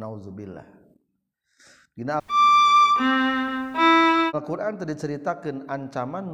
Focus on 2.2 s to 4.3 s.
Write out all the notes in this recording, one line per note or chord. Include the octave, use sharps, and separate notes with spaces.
D6
C4
E4